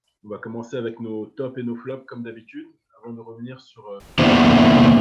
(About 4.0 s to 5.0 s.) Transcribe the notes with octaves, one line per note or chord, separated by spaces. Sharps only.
A#3 B3 D4 E4 C5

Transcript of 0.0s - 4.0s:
On va commencer avec nos tops et nos flops, comme d'habitude, avant de revenir sur